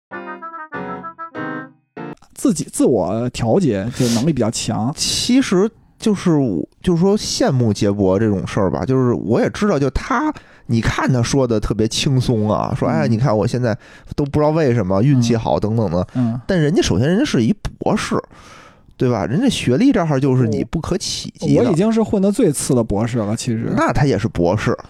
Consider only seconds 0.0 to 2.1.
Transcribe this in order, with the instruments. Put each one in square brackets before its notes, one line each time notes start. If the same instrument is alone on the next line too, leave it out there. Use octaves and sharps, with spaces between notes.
[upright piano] G3 C4 F4 [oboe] D4
[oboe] D#4
E4
E4
D#4
[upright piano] F2 C#3 F#3 B3 [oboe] D4
[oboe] E4
E4
E4
[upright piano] C3 D#3 G#3 B3 D#4 [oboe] C4
[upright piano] D3 F3 A#3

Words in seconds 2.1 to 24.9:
自己自我调节，就能力比较强。其实就是我就是说羡慕杰博这种事儿吧，就是我也知道，就他，你看他说的特别轻松啊，说哎，嗯你看我现在都不知道为什么运气好等等的，嗯，但人家首先人家是一博士，对吧？人家学历这儿就是你不可企及的我已。经是混的最次的博士了，其实那他也是博士，